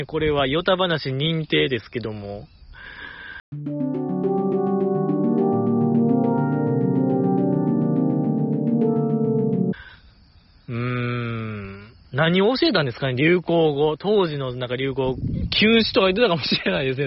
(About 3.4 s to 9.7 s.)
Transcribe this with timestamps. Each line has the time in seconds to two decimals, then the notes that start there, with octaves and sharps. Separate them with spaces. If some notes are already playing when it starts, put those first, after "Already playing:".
3.52 D3
3.66 D4
3.80 C4
3.94 F#4
4.09 F#3
4.24 G4
4.38 G3
4.52 F#4
4.67 G3
4.80 F#4
4.95 D#3
5.09 D4
5.24 A#3
5.38 G4
5.53 A#2
5.67 A#3
5.81 D3
5.95 A#3
6.09 C4
6.24 A#4
6.38 D3
6.52 D4
6.67 C3
6.81 F#3
6.95 C4
7.10 G4
7.24 F#3
7.38 D4
7.53 D#3
7.67 A#3
7.81 D#3
7.96 C4
8.10 D3
8.24 A3
8.38 D3
8.53 D4
8.67 A#3
8.81 A4
8.96 D3
9.10 A3
9.24 C3
9.39 G3
9.53 F#3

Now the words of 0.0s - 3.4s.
これはヨタ話認定ですけども。